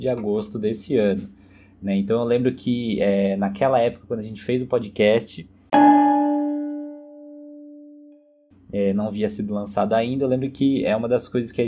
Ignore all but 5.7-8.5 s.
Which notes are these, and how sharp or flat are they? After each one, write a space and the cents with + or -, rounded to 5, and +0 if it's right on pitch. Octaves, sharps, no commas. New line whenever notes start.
D4 +0 G#5 +0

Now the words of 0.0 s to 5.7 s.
de agosto desse ano. Né? Então eu lembro que é, naquela época, quando a gente fez o podcast,